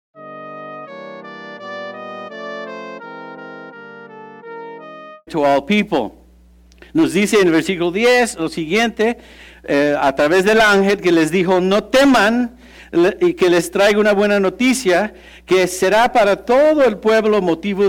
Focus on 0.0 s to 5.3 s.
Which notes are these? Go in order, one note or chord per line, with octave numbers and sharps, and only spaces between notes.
D3 G3 B3 D#5
E3 G3 A#3 D4 C#5
D5
A#2 G3 B3 D5
D#5
F3 A3 C#4 D5
C5
E3 G#3 C4 A#4
A#4
D3 G3 A#3 D4 A#4
A4
E3 G#3 C#4 A#4
D#5